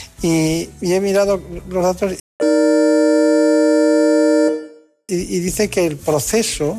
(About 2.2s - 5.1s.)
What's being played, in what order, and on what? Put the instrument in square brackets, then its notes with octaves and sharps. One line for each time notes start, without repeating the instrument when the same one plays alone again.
[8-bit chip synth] D#4 A#4 D5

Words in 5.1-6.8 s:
y, dice que el proceso,